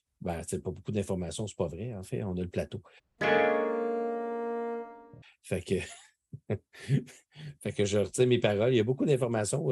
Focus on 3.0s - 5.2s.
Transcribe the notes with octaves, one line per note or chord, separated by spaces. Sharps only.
G#3 A#3 C#4 D4 A4 F5 G#5 C#6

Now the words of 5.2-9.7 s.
Fait que fait que je retiens mes paroles. Il y a beaucoup d'informations.